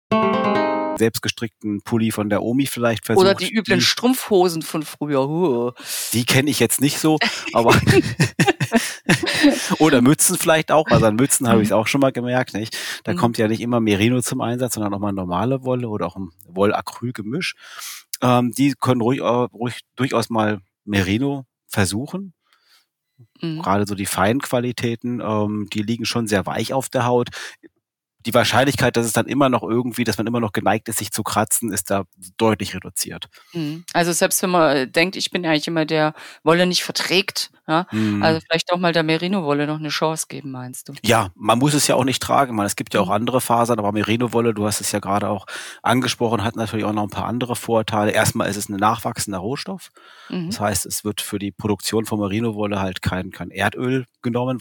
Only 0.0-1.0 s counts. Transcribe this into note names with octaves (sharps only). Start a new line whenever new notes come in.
A3
G3
C4
G#3
D#4